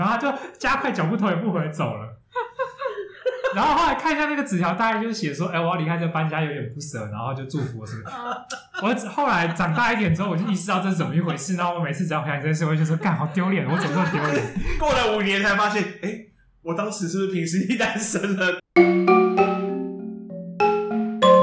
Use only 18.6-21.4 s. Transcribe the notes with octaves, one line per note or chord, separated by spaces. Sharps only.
F#3 F4 F5
A3 F#4 F#5
F#3 G4 G5
C4
A3
F3
A3 G#4 G#5
A3
F#3 C5 C6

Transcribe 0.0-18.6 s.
然后他就加快脚步，头也不回走了。然后后来看一下那个纸条，大概就是写说：“哎、欸，我要离开这个搬家，有点不舍。”然后就祝福我什么。我后来长大一点之后，我就意识到这是怎么一回事。然后我每次只要看这件事，我就说：“干，好丢脸！我怎么这么丢脸？”过了五年才发现，哎、欸，我当时是不是凭实力单身了？